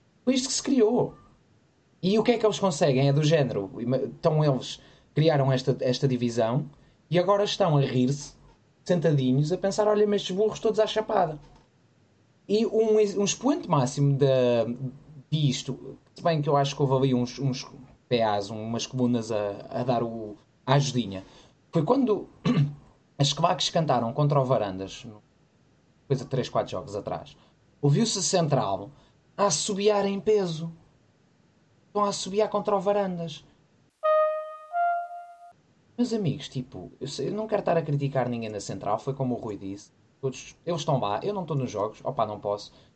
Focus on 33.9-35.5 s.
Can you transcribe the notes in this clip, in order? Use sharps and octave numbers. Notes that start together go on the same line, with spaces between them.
D#5
F5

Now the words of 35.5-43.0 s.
Meus amigos, tipo, eu, sei, eu, não quero estar a criticar ninguém na Central, foi como o Rui disse. Todos, eles estão lá, eu não estou nos jogos, opá, não posso.